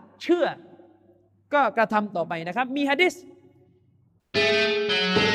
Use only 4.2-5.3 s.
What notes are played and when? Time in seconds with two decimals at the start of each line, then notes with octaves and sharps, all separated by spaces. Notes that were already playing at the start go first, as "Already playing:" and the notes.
4.35 A3 G#4
4.89 F#3
5.15 G#3 A4